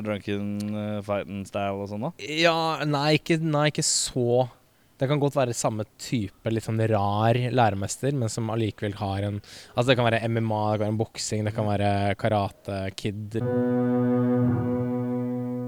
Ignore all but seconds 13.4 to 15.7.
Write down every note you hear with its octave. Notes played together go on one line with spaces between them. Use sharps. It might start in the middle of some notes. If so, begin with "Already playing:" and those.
Already playing: B2
B2